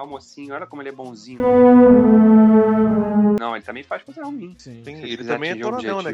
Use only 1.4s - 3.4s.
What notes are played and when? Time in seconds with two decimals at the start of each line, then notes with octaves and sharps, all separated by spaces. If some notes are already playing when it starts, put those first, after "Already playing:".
Already playing: B3
1.94 A3
2.92 G#3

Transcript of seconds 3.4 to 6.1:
Não, ele também faz coisa ruim. Sim. Sim ele também é toradão, né?